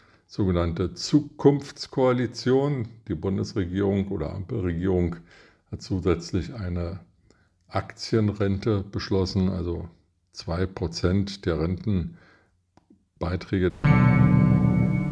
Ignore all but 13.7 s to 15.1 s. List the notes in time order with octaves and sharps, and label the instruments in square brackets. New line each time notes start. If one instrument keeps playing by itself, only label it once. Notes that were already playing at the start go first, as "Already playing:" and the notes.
[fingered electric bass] D#1 B1 [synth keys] D3 C#7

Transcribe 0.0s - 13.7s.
sogenannte Zukunftskoalition, die Bundesregierung oder Ampelregierung, hat zusätzlich eine Aktienrente beschlossen, also 2% der Rentenbeiträge,